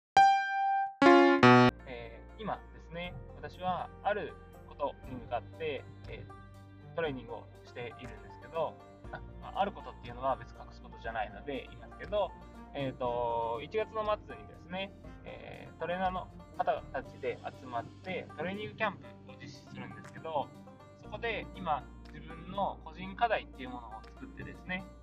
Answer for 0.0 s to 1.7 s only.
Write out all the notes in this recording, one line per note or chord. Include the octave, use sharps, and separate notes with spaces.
G5
C#4 F4
B2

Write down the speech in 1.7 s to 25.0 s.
えー、今ですね、私はあることに向かって、えー、トレーニングをしているんですけど、ああることっていうのは別に隠すことじゃないので言いますけど、えーと、1月の末にですね、えー、トレーナーの方たちで集まってトレーニングキャンプを実施するんですけど、そこで今自分の個人課題っていうものを作ってですね、